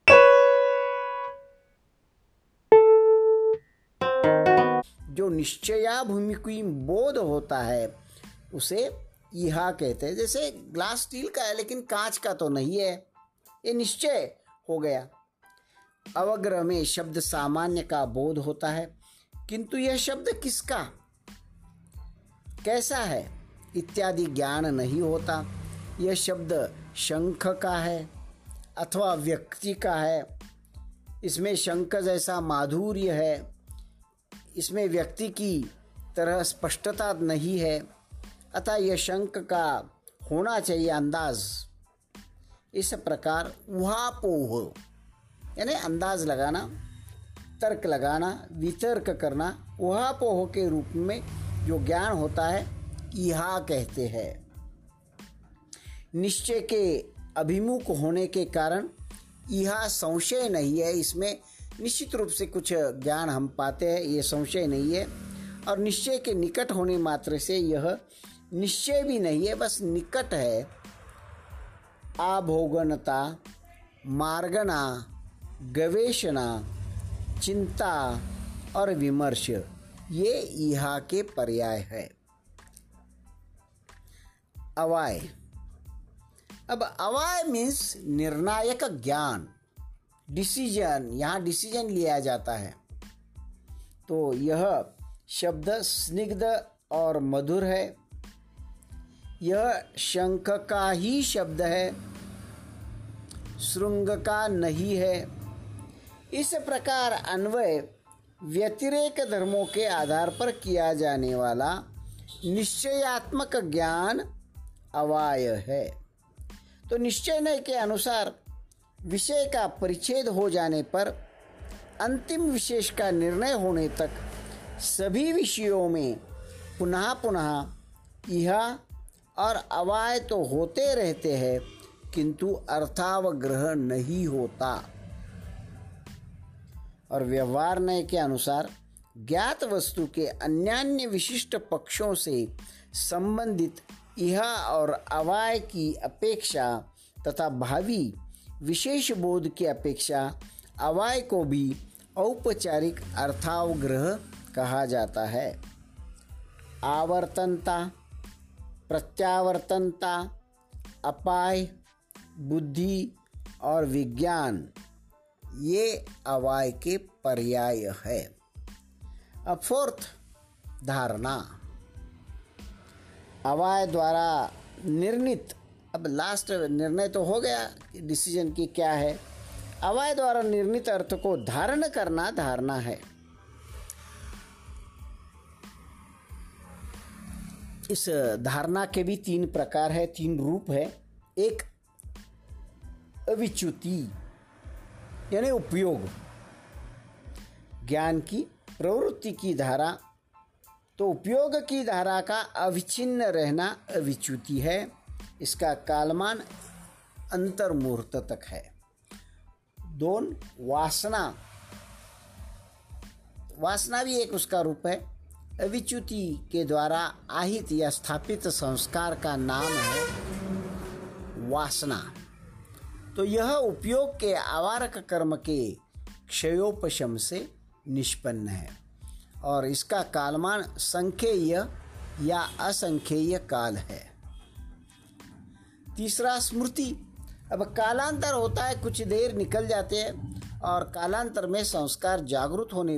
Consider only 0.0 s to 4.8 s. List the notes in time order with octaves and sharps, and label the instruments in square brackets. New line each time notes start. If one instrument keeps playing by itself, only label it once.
[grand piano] B4 C#5 E7
[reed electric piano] A4
[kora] C4
D#3
F#4
B3